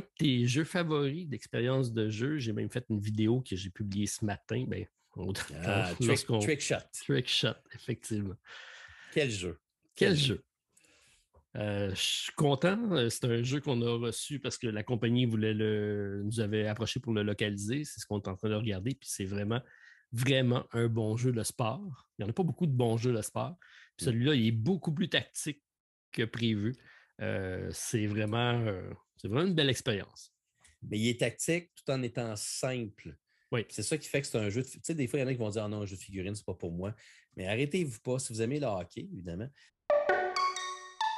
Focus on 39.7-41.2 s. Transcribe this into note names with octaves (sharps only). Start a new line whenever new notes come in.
D5
F#4
C#6
A#6
A5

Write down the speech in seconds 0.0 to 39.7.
de tes jeux favoris d'expérience de jeu. J'ai même fait une vidéo que j'ai publiée ce matin. Ben, ah, trick, Shot. Trick Shot, effectivement. Quel jeu? Quel, jeu? Euh, je suis content. C'est un jeu qu'on a reçu parce que la compagnie voulait le, nous avait approché pour le localiser. C'est ce qu'on est en train de regarder. Puis c'est vraiment vraiment un bon jeu de sport. Il n'y en a pas beaucoup de bons jeux de sport. Mm. celui-là, il est beaucoup plus tactique que prévu. Euh, c'est vraiment, euh, vraiment une belle expérience. Mais il est tactique tout en étant simple. Oui. C'est ça qui fait que c'est un jeu de. Tu sais, des fois, il y en a qui vont dire Ah non, un jeu de figurine, c'est pas pour moi. Mais arrêtez-vous pas si vous aimez le hockey, évidemment.